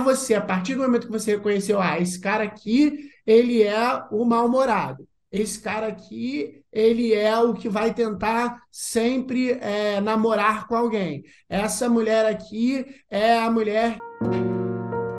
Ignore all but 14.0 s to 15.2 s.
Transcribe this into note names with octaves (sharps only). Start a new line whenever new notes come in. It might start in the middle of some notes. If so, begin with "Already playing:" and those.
Already playing: A#4
A#2 F#3
A#4